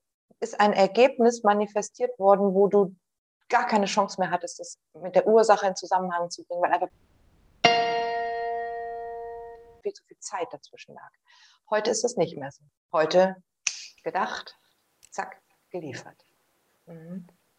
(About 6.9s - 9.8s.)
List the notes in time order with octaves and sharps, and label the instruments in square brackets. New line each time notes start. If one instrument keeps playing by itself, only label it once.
[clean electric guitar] A#4 F5